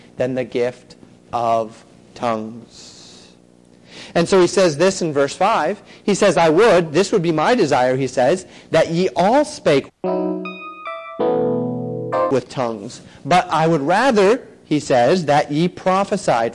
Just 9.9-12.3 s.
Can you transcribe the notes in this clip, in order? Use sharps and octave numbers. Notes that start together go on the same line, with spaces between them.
F#3 D#4 E4
D#6
E5 D6
B2 E3 A3 B3 C#4 E4
C4 D#4 F4 C5 D5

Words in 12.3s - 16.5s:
with tongues. But I would rather, he says, that ye prophesied.